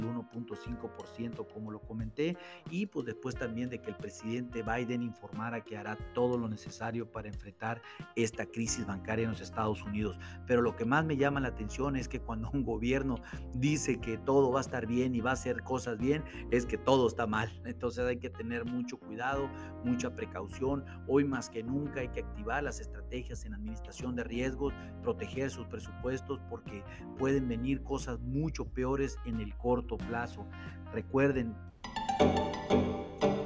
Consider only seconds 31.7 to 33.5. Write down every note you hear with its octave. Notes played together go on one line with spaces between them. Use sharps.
B5
A5
G5
E2 D3 G3 F#5
A5
B5
E2 D3 G3
D3 G3 B5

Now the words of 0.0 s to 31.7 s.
1.5% como lo comenté y pues después también de que el presidente Biden informara que hará todo lo necesario para enfrentar esta crisis bancaria en los Estados Unidos. Pero lo que más me llama la atención es que cuando un gobierno dice que todo va a estar bien y va a hacer cosas bien, es que todo está mal. Entonces hay que tener mucho cuidado, mucha precaución. Hoy más que nunca hay que activar las estrategias en administración de riesgos, proteger sus presupuestos porque pueden venir cosas peores en el corto plazo. Recuerden,